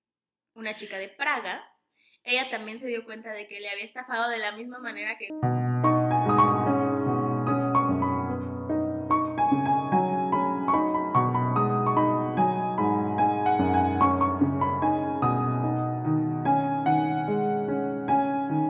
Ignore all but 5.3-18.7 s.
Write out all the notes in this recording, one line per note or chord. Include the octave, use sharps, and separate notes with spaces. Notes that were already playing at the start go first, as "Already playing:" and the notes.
Already playing: D#4
B2
D#4 C#6
G#5
G#2 D#6
C#6
C#4
B2
C#4 D#6
C#6
F#2
B5
B3
D#4
D#4 C#6
G#5
C#3
G#5
F#3 G#5
C#4 B5
C#6
D#4 B5
B5
B2 C#6
B5
G#3 D#6
C#6
D#4 B5
F#3 G#5
G#2 B5
D#4 G#5
F#5
F#2
G#5
C#4 C#6
C#6
C#3
B5
D#4 G#5
B2 D#6
D#4
D#3
C#4 G#5
D#3 F#5
G#3
C#4
C#4 G#5
D#3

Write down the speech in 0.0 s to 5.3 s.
una chica de Praga. Ella también se dio cuenta de que le había estafado de la misma manera que